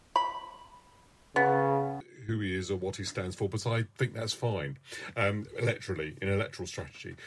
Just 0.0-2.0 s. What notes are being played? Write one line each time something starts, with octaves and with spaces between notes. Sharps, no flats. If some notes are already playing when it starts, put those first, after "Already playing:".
B5
C#3 B3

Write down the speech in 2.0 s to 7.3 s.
who he is or what he stands for, but I think that's fine um, electorally in electoral strategy.